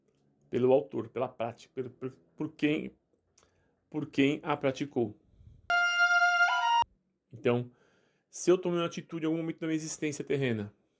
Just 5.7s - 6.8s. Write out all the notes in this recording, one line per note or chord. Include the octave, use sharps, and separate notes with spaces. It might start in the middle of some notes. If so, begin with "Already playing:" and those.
Already playing: F5
B5
A#5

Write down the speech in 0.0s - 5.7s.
Pelo autor, pela prática, por, por, por, quem, por quem a praticou.